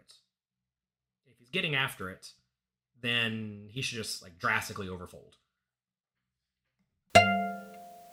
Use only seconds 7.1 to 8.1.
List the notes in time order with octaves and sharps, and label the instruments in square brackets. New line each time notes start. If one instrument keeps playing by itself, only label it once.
[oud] F5